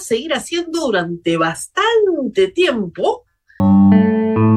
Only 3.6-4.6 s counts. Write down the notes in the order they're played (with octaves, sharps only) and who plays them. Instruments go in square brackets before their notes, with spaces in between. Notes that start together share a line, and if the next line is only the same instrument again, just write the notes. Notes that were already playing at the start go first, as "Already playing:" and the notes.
Already playing: [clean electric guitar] G2 C#5
A3
A2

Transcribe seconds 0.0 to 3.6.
seguir haciendo durante bastante tiempo